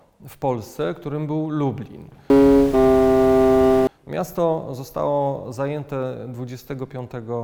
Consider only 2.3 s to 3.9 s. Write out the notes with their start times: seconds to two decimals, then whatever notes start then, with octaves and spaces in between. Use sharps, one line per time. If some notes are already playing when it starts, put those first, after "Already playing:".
Already playing: C#3
2.74 C3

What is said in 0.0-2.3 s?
w Polsce, którym był Lublin.